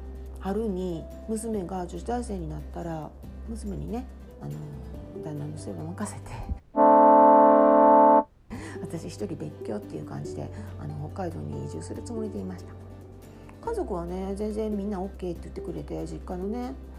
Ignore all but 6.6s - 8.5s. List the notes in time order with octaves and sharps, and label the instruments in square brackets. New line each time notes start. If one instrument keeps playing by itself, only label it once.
[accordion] A3 C4 D4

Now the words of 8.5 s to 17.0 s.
私一人別居っていう感じであの北海道に移住するつもりでいました。家族はね全然みんな OK って言ってくれて実家のね